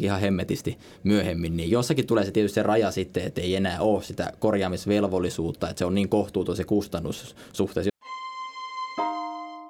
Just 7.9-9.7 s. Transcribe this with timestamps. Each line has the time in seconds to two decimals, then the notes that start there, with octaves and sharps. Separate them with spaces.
8.06 C6
8.98 D#4 F5 A#5